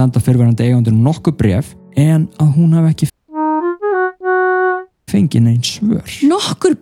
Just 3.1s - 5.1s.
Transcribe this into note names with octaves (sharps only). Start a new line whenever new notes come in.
D#4
F4
G#4
F#4
F#4